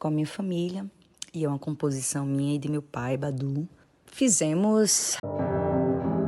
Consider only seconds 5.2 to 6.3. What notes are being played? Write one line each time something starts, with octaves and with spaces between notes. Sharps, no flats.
G1
F2 C3
G1
F2 C3
F1
C3 E3 G#3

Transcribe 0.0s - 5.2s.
com a minha família e é uma composição minha e de meu pai, Badu. Fizemos